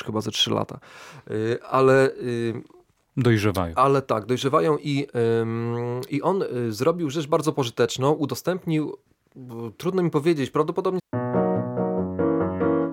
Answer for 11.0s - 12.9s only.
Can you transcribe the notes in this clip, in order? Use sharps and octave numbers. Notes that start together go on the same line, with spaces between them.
B2
F#3 A#3 D#4 F#4
B2
F#3 A#3 D#4 F#4
F#2
E3 A#3 C#4
F#2
E3 A#3 C#4